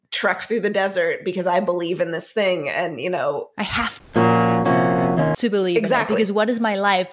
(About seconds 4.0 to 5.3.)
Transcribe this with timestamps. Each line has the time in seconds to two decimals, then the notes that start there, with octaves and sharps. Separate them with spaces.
4.16 A#2 F3 A#3 C#4 F#4
4.65 C3 F3 A#3 C#4 F#4
5.17 D#3 A#3 C#4 F4